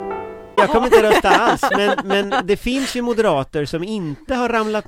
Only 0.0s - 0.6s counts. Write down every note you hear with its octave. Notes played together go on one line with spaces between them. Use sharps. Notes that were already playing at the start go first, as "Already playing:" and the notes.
Already playing: G2 E3 E4 G4
A4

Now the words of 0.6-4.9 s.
jag kommer inte rösta alls men, men det finns ju moderater som inte har ramlat